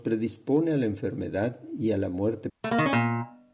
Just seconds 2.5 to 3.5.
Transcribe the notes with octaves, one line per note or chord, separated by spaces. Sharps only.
A3
A#3
D#3
C#4
A#2